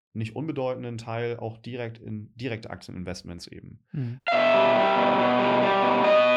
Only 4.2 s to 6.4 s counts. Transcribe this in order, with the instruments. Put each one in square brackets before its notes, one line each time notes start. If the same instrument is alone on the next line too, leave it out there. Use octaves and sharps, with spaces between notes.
[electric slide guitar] F5
B2 E5
G3
G3
B2
B2
G3
G3
B2
B2 D#5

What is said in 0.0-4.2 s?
nicht unbedeutenden Teil auch direkt in direkte Aktieninvestments eben mhm.